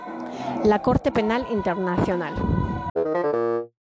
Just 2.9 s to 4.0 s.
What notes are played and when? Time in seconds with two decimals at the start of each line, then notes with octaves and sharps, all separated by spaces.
2.95 E2
3.05 D#3
3.14 F3
3.24 D3
3.33 A#2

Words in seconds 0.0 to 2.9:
La Corte Penal Internacional.